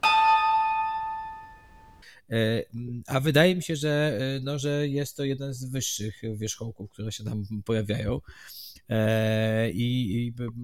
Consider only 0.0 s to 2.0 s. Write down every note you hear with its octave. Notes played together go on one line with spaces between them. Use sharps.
A5 D#6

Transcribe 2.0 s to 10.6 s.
E, a wydaje mi się, że, no, że jest to jeden z wyższych wierzchołków, które się tam pojawiają. I, i,